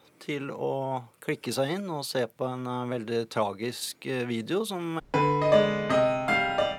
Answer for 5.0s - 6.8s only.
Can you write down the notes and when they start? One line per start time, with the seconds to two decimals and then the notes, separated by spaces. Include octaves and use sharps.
5.14 D3 B4
5.42 D#5
5.52 G#3 D5
5.89 C3 D#5
6.28 G3 F5
6.58 D5